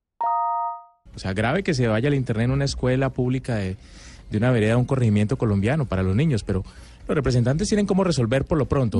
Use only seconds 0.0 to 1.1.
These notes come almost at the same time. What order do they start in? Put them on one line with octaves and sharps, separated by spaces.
A#5 F5 D#6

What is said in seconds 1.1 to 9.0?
O sea, grave que se vaya al Internet en una escuela pública de, de una vereda, un corregimiento colombiano para los niños, pero los representantes tienen cómo resolver por lo pronto.